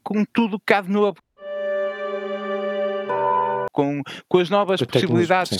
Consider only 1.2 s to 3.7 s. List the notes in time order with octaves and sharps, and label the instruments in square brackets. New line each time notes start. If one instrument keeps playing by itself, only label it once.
[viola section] G#3 G4 D5
[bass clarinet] C3 [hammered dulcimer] B4